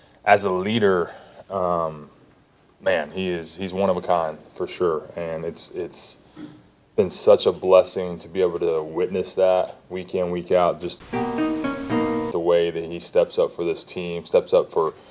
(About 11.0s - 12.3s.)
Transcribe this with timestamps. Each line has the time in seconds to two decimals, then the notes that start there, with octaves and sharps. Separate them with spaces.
11.13 B2 A#3 G4
11.38 D#4
11.64 C#4
11.90 B2 A#3 D#4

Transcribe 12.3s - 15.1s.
the way that he steps up for this team steps up for